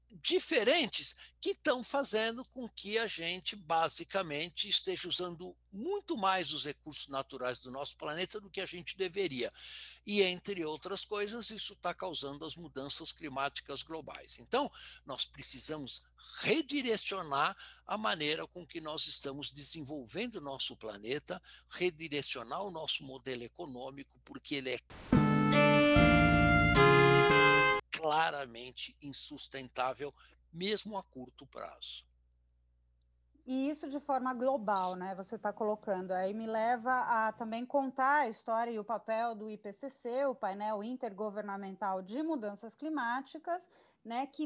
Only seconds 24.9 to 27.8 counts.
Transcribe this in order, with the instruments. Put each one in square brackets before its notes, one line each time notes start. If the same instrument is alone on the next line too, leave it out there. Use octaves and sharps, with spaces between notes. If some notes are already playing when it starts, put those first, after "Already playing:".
[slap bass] D3 G#3 B3 [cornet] A4
[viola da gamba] D4
[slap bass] A1 D#2 A2 [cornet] F5
[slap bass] C#3 F3 [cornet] F4 [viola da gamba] G#4
[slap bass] D3 [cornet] C5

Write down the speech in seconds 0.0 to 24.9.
diferentes que estão fazendo com que a gente basicamente esteja usando muito mais os recursos naturais do nosso planeta do que a gente deveria. E, entre outras coisas, isso está causando as mudanças climáticas globais. Então, nós precisamos redirecionar a maneira com que nós estamos desenvolvendo o nosso planeta, redirecionar o nosso modelo econômico, porque ele é